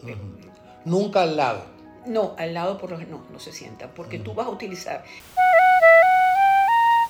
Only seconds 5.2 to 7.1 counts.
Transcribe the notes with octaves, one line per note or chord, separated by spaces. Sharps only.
F#5
E5
F#5
E5
F#5
G5
A#5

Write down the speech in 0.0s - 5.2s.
eh, Nunca al lado. no, al lado por los... No, no se sientan, porque tú vas a utilizar